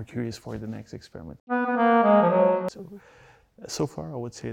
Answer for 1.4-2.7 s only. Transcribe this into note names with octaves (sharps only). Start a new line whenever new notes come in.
B3
B3
A#3
G#3
F3
F#3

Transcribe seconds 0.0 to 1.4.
curious for the next experiment